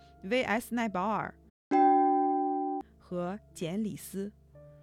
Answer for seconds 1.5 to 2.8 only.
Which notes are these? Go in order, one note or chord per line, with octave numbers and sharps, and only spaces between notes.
D4 F#4 G5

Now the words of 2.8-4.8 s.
和简·里斯，